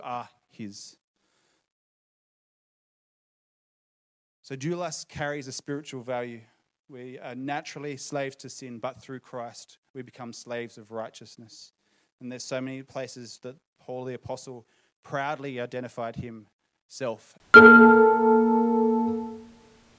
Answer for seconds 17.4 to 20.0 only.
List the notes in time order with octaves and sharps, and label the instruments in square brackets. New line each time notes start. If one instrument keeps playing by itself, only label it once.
[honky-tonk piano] A#3 A4 [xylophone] F6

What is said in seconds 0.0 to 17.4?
are His. So, doulos carries a spiritual value. We are naturally slaves to sin, but through Christ we become slaves of righteousness. And there's so many places that Paul the Apostle proudly identified himself